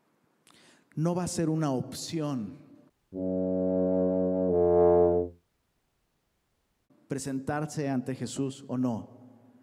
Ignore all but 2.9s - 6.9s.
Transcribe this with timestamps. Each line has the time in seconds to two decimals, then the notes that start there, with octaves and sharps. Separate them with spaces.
3.14 F#2
4.49 F2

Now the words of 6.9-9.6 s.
presentarse ante Jesús o no.